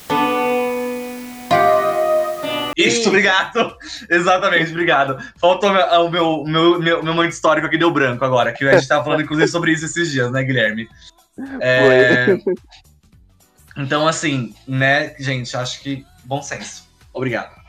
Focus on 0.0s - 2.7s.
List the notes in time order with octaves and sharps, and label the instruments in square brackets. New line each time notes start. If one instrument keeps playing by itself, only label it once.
[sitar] B3 [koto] D4 A4
[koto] F4 G4 F#5 [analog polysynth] D#5
[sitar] B2 D4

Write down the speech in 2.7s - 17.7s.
Isso, obrigado. Exatamente, obrigado. Faltou meu- o meu, meu, meu, meu momento histórico aqui deu branco agora, que a gente tava falando, inclusive, sobre isso esses dias, né, Guilherme? É, Então, assim, né, gente, acho que bom senso. Obrigado.